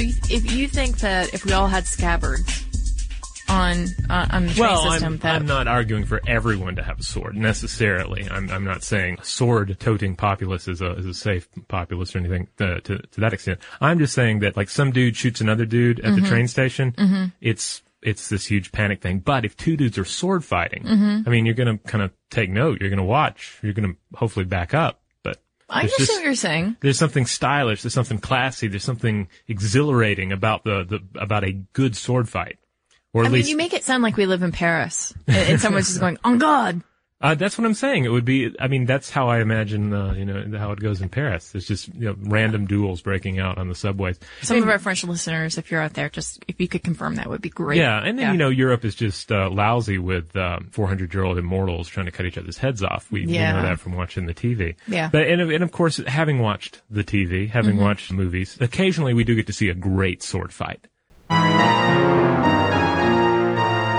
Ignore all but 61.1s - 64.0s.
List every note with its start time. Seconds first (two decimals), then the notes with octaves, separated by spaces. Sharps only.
61.30 G#2 E3 B5
61.58 A#2 F3 A#5
61.86 F2 C#3 F3
62.15 E2 C3 E3
62.43 G2 D#3 A#5
62.70 F2 C#3 E3 G#5
62.98 A#2 F3 A#5
63.26 A#2 F3
63.55 A2 F3 A#5